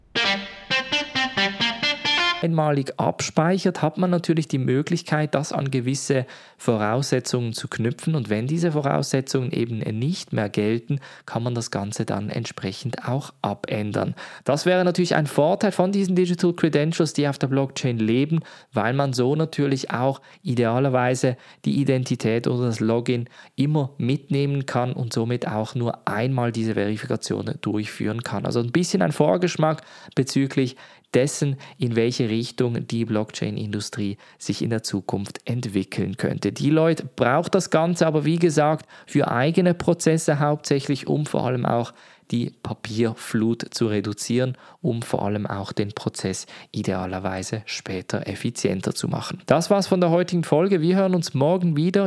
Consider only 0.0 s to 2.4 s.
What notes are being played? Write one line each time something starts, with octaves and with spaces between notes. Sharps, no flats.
A#3
G3
C4
D4
C4
G3
A#3
D4
D4
F4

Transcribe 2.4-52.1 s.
einmalig abspeichert, hat man natürlich die Möglichkeit, das an gewisse Voraussetzungen zu knüpfen und wenn diese Voraussetzungen eben nicht mehr gelten, kann man das Ganze dann entsprechend auch abändern. Das wäre natürlich ein Vorteil von diesen Digital Credentials, die auf der Blockchain leben, weil man so natürlich auch idealerweise die Identität oder das Login immer mitnehmen kann und somit auch nur einmal diese Verifikation durchführen kann. Also ein bisschen ein Vorgeschmack bezüglich dessen, in welche Richtung die Blockchain-Industrie sich in der Zukunft entwickeln könnte. Deloitte braucht das Ganze aber, wie gesagt, für eigene Prozesse hauptsächlich, um vor allem auch die Papierflut zu reduzieren, um vor allem auch den Prozess idealerweise später effizienter zu machen. Das war's von der heutigen Folge. Wir hören uns morgen wieder.